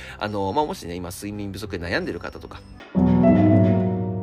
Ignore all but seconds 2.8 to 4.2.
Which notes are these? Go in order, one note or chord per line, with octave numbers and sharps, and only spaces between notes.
E2 B2 F#3
G#2 F#3 E5
A#2 F#3